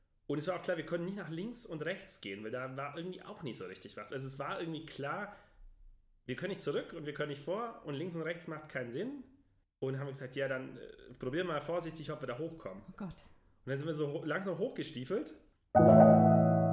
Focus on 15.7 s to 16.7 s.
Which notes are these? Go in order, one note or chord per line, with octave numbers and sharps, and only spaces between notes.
A2 E3 D#5 F#5
C#5 E5
D#5 F#5